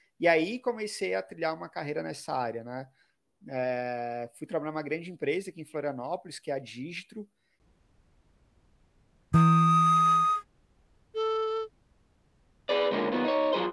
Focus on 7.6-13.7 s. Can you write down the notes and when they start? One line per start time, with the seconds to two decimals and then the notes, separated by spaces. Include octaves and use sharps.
9.34 E3 D#6
11.15 A4
12.69 G#4 B4 D5
12.91 C#2 D3 F3 G#3 A#3 C#4
13.12 D#3 F#3 B3 F4
13.24 D#4 C#5
13.53 F3 F#3 G#4 C5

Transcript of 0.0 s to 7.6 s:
e aí comecei a trilhar uma carreira nessa área, né? É, fui trabalhar numa grande empresa aqui em Florianópolis, que é a Digitro.